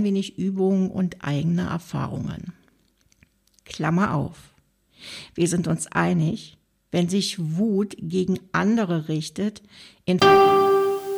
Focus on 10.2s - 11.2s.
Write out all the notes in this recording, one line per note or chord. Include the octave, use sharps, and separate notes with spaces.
G4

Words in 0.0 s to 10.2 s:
wenig Übung und eigene Erfahrungen. Klammer auf. Wir sind uns einig, wenn sich Wut gegen andere richtet, in